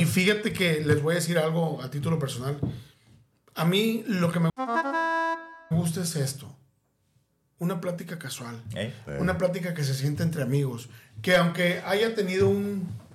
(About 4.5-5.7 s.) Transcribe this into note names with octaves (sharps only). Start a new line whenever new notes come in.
C4
A#3
E4
C#4
E4